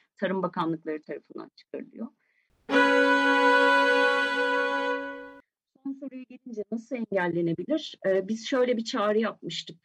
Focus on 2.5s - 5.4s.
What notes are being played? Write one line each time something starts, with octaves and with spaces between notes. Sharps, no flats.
C#4 B4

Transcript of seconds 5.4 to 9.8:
son soruya gelince nasıl engellenebilir? Ee, biz şöyle bir çağrı yapmıştık.